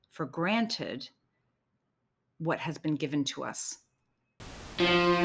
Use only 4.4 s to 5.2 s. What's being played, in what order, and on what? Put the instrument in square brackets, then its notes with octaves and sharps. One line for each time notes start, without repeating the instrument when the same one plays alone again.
[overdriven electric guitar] F3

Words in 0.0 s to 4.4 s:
for granted what has been given to us.